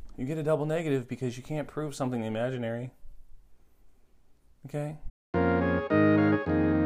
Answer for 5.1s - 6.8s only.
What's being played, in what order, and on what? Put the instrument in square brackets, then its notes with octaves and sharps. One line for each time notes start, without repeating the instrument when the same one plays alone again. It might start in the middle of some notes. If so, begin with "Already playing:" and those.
[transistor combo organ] F2 F3 A#3 C#4 F4 A#4
G#4 C#5
G#2 D#3 G#3 D#4 A#4 D#5
C#5 F5
G#4 C#5
F2 D#3 A#3 D#4 G#4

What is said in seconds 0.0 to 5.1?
you get a double negative because you can't prove something imaginary Okay?